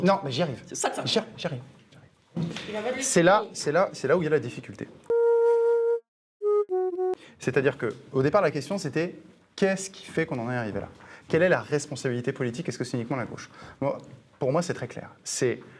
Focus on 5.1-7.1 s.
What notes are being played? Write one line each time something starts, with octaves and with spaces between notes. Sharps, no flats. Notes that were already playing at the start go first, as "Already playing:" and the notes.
Already playing: A#4
G#4
F#4
F4
F#4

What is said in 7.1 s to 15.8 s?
C'est-à-dire que au départ, la question c'était qu'est-ce qui fait qu'on en est arrivé là? Quelle est la responsabilité politique? Est-ce que c'est uniquement la gauche? Pour moi, c'est très clair. C'est